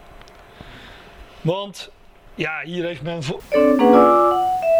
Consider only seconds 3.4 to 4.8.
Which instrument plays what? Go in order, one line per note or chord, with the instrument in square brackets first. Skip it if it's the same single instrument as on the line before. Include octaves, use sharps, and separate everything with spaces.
[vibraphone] C4 D4 A4 C#5 D5
A#3 C#4 D4 G#4 B4 F#5
F4 D5 G#5 D6 E6
F#5
E5